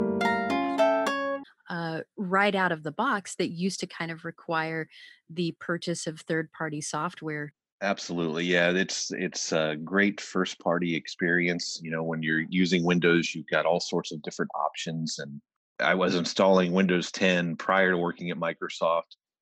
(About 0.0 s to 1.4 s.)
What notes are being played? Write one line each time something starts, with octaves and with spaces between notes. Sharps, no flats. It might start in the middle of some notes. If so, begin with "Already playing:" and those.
Already playing: G3 A3 A#3 E4
F5 A#5
C#4 F4
A4 E5 G5
C#5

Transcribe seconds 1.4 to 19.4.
uh, right out of the box that used to kind of require the purchase of third party software. Absolutely yeah it's it's a great first party experience you know when you're using windows you've got all sorts of different options and i was installing windows 10 prior to working at microsoft